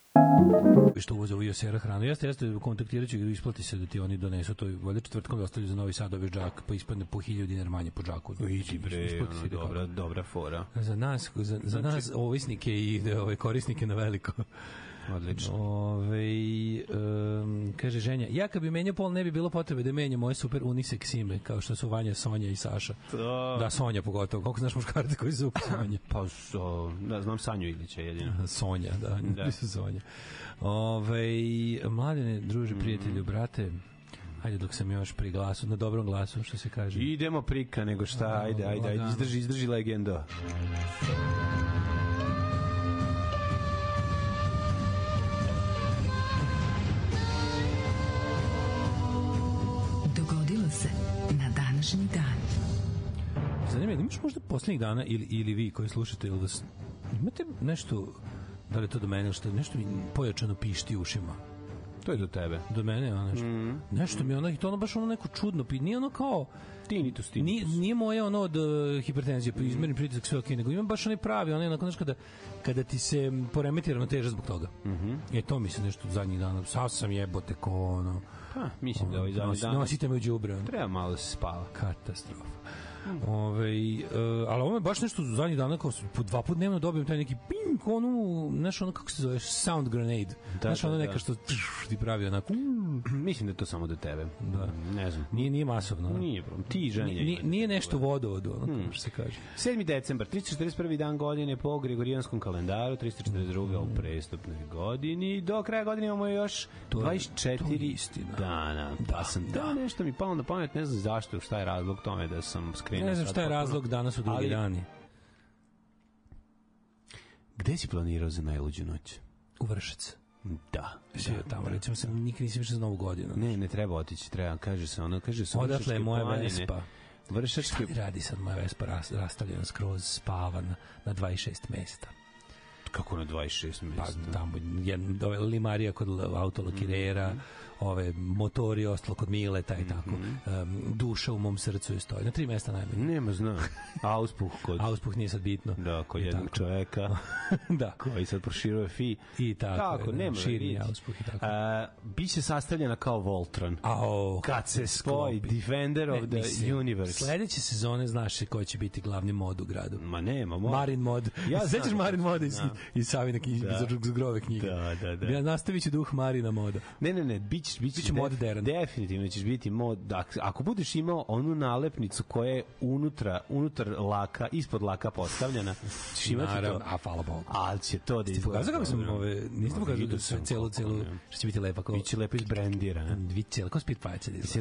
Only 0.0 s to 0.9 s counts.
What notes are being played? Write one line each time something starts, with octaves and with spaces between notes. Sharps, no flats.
D#3 B3 C#4 E5 F5 G#5
F#2 F#3 E4 F4
A4 D#5
G3 A3 B3 D#4
C#3 G3 A3 G4 G#4 C5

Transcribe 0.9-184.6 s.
što uvoze u Josera hranu. Jeste, jeste, kontaktirat ću ih, isplati se da ti oni donesu to. Valjda četvrtkom da ostavljaju za Novi Sad ovaj džak, pa ispadne po 1000 dinar manje po džaku. Ići bre, ono, dobra, dobra fora. Za nas, za, za nas ovisnike i ove korisnike na veliko. Odlično. Ove, um, kaže ženja, ja kad bi menjao pol ne bi bilo potrebe da menjam moje super unisex ime, kao što su Vanja, Sonja i Saša. To. Da, Sonja pogotovo. Koliko znaš muškarce koji su Sonja? Pa, so, da, znam Sanju Ilića jedino. Sonja, da, Da. Sonja. Ove, mladene, druže, Mhm. prijatelju, brate, Hajde dok sam još pri glasu, na dobrom glasu, što se kaže. Idemo prika nego šta, ajde, ajde, ajde, izdrži, izdrži legendo. Zanima imaš možda poslednjih dana ili, ili vi koji slušate, ili vas, imate nešto, da li to do mene, ili što nešto mi pojačano pišti u ušima? To je do tebe. Do mene, ono nešto. Mm. Nešto mi ono, i to ono baš ono neko čudno, pi- nije ono kao, Tinnitus, nije, tinnitus. nije moje ono od uh, hipertenzije, pa izmerim pritisak sve ok, nego imam baš onaj pravi, onaj onako, znaš, kada, kada ti se poremeti ravnoteža zbog toga. Mm. -hmm. E, to mi se nešto zadnjih dana, sav sam jebote ko ono, Pa, mislim da ovaj zadnji nosi, dan nosite me u đubre. ono. treba malo da se spava. Katastrofa. Ove, uh, ali ovo je baš nešto za zadnjih dana kao po dva put dnevno dobijem taj neki ping, onu, znaš ono kako se zove, sound grenade. Da, znaš ono da, neka da. što tš, ti pravi onako, mm, Mislim da je to samo do tebe. Da. Ne znam. nije, nije masovno. ono. Nije problem. Ti i ženja. Nije, nije, nešto vodovodu, ono, hmm. što se kaže. 7. decembar, 341. dan godine po Gregorijanskom kalendaru, 342. u prestupnoj godini. Do kraja godine imamo još To je- 24 to je istina. dana. Da, Pa sam da. da. nešto mi palo na pamet, ne znam zašto, šta je razlog tome da sam skrenuo. Ne znam šta je razlog danas u drugi Ali- dani. Gde si planirao za najluđu noć? U Vršac. Da. Svi da, tamo, da. recimo sam nikad nisam išao za novu godinu. Ne, ne treba otići, treba, kaže se ono, kaže se Odatle je moja planine. Vespa. Vršačke Šta radi sad moja Vespa ras, rastavljena skroz spava na, na 26 mesta? kako na 26 Pa mesta. tamo jedan, ove limarija kod autolokirera, ove motori ostalo kod Mileta i tako. Um, duša u mom srcu je stoji. Na tri mesta najmanje. Nema zna. Auspuh kod Auspuh nije sad bitno. da, kod jednog tako. čoveka da. koji sad proširuje fi. I tako, Tako, da, nema širi auspuh i tako. A, biće sastavljena kao Voltron. Ao, Kad se spoji. Defender of Ne, the mislim, Universe. Sledeće sezone znaš se ko će biti glavni mod u gradu. Ma nema, mo. Marin mod. Ja Sećaš Marin moda iz, da. iz Savina knjige, Da. da. iz grove knjige. Da, da, da. Ja nastavit ću duh Marina moda. Ne, ne, ne, bićeš, bićeš Biće mod Deran. Definitivno ćeš biti mod. Ak- Ako budeš imao onu nalepnicu koja je unutra, unutar laka, ispod laka postavljena, ćeš imati Naravno, to. a hvala Bogu. Ali će to da Ti pokazao kako sam ove, niste Ma, pokazao da sam celu, celu, ne. što će biti lepa kao, Biće lepo izbrendirana. Biće cijela, kao Spitfire će da Si izgleda.